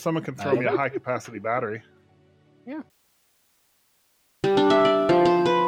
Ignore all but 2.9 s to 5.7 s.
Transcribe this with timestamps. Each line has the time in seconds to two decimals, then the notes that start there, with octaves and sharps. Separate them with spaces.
4.44 G3
4.57 D4
4.70 E5
4.85 D5
5.09 F3
5.25 C5
5.46 B4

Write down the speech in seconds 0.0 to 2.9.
someone can throw me a high capacity battery. Yeah,